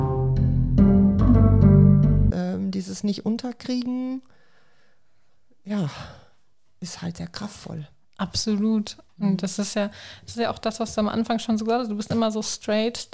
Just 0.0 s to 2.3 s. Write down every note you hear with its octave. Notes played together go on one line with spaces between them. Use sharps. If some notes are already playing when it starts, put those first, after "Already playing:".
Already playing: E1 C3
E1
F2 G3
G1 A3
B3
A3
D3 G3
G1 A3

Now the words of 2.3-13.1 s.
ähm, dieses Nicht-Unterkriegen, ja, ist halt sehr kraftvoll. Absolut. Und mhm. das ist ja, das ist ja auch das, was du am Anfang schon so gesagt hast. Du bist immer so straight